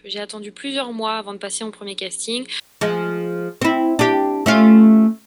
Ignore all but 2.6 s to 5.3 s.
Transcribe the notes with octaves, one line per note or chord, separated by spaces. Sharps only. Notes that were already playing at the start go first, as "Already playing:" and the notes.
F3 G#3
C4 E4
D4 G4
A3 C#4 F4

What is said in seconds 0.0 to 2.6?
J'ai attendu plusieurs mois avant de passer mon premier casting.